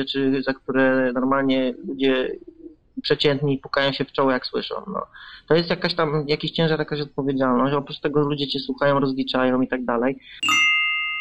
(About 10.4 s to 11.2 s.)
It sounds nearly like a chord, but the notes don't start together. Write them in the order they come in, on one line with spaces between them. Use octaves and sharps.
F7 E7 D#6 C7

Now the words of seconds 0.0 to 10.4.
rzeczy, za które normalnie ludzie przeciętni pukają się w czoło, jak słyszą. No. To jest jakaś tam, jakiś ciężar, jakaś odpowiedzialność. Oprócz tego ludzie cię słuchają, rozliczają i tak dalej.